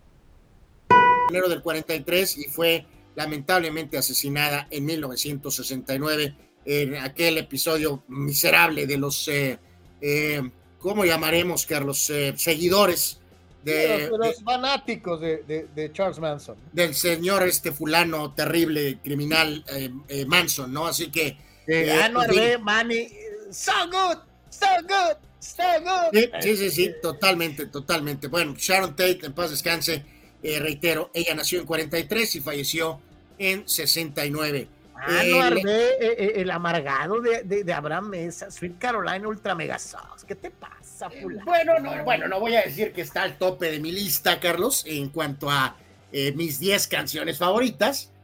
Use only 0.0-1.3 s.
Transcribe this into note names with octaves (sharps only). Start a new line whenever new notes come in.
B4